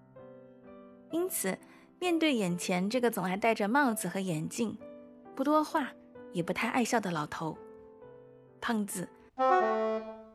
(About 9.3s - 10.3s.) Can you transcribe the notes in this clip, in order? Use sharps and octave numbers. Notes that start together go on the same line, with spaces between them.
C4
F#4
A3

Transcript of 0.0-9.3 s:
因此，面对眼前这个总爱戴着帽子和眼镜、不多话也不太爱笑的老头。胖子